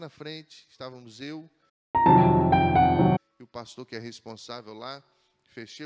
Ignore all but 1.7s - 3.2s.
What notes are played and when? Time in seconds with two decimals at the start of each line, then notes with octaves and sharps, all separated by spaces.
1.95 A#5
2.06 F2 C3 D#3 F#3 A5
2.52 G5
2.75 F#5
2.99 C3 D#3 F#3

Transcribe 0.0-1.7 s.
na frente, estávamos eu